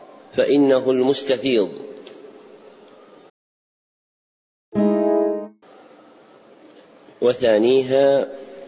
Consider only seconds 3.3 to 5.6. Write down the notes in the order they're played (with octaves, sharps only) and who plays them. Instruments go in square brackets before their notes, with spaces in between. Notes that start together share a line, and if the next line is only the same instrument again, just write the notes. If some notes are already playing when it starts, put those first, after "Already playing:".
[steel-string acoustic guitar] G#3 A3 D#4 [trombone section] E4 G#4